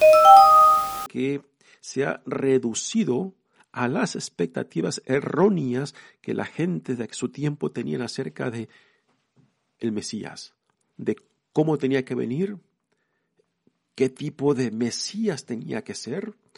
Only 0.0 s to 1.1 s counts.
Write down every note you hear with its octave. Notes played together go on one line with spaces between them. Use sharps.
D#5
E6
G5
D#6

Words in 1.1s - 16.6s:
que sea reducido a las expectativas erróneas que la gente de su tiempo tenía acerca de el Mesías, de cómo tenía que venir, qué tipo de Mesías tenía que ser